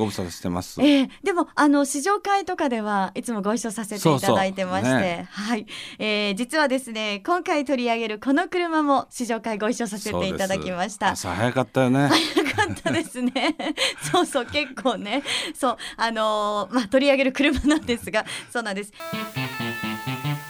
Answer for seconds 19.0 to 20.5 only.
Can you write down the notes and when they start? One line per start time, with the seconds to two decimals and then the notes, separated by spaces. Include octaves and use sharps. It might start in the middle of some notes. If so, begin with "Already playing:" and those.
Already playing: E4
19.13 A3
19.37 C3 A4
19.45 A#4
19.54 A4
19.60 A#2
19.84 A2
20.07 C3
20.25 D3